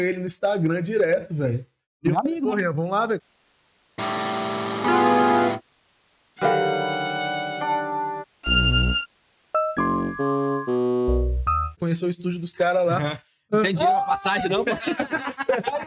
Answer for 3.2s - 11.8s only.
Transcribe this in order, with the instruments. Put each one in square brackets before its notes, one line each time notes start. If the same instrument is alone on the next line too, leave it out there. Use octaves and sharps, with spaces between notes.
[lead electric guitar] A2 G3
[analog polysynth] B3 F4 [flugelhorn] G#4
[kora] D3 D#3 F#3 [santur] G3 [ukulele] B4 F5 [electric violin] F#5
[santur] D4
[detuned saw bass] B1 [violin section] F6
[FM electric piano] D#5 E6
[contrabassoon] F#1 [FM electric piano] C6 D6 G#6
[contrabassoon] C#3
B2
[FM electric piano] B1
D#2 D#6 E6